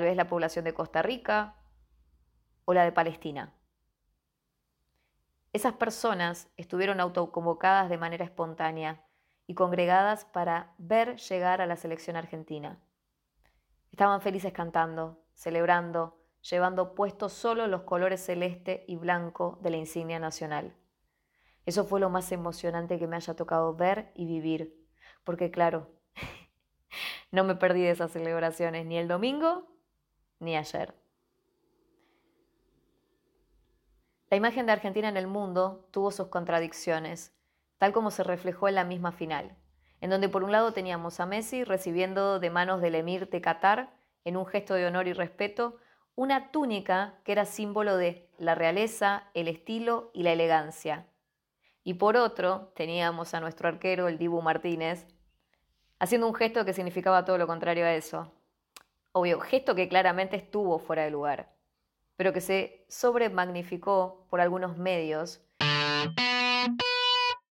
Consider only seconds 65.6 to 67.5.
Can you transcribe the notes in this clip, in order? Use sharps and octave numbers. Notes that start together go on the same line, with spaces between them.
D3
B3
B4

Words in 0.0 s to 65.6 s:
vez la población de Costa Rica, o la de Palestina. Esas personas estuvieron autoconvocadas de manera espontánea y congregadas para ver llegar a la selección argentina. Estaban felices cantando, celebrando, llevando puestos solo los colores celeste y blanco de la insignia nacional. Eso fue lo más emocionante que me haya tocado ver y vivir, porque claro, no me perdí de esas celebraciones ni el domingo ni ayer. La imagen de Argentina en el mundo tuvo sus contradicciones, tal como se reflejó en la misma final, en donde por un lado teníamos a Messi recibiendo de manos del emir de Qatar, en un gesto de honor y respeto, una túnica que era símbolo de la realeza, el estilo y la elegancia. Y por otro, teníamos a nuestro arquero, el Dibu Martínez, haciendo un gesto que significaba todo lo contrario a eso. Obvio, gesto que claramente estuvo fuera de lugar pero que se sobremagnificó por algunos medios,